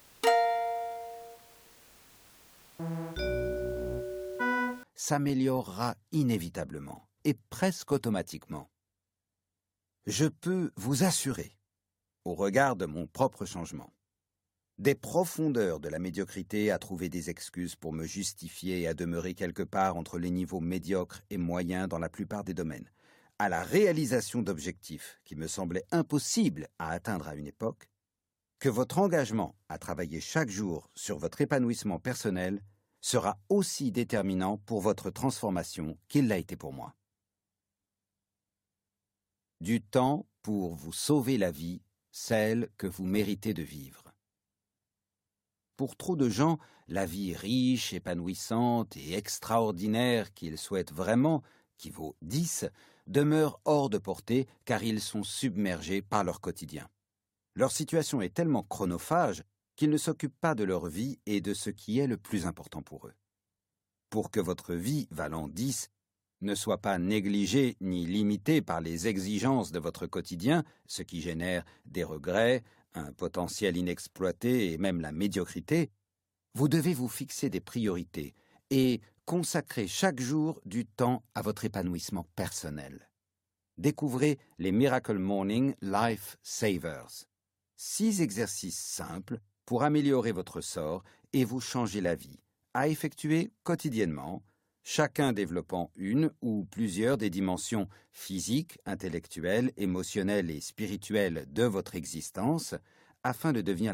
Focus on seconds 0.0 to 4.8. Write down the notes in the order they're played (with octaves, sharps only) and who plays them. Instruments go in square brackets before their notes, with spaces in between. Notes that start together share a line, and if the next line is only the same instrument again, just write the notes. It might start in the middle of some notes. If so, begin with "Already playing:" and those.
[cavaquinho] A#4 F5
[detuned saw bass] E3
[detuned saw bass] B1 [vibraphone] F#4 D5
[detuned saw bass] B3 [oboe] B4